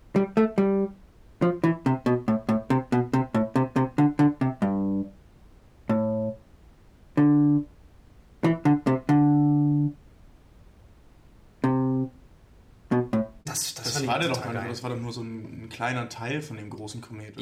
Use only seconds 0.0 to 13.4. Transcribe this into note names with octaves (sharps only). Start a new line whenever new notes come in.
G3
A3
G3
F3
E3
C3
B2
A2
A2
C3
B2
C3
A2
C3
C3
D3
D3
C3
G2
A2
D3
E3
D3
C3
D3
C3
B2
A2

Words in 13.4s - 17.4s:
Das, das, Das war der doch gar nicht. Das war doch nur so ein, ein kleiner Teil von dem großen Kometen.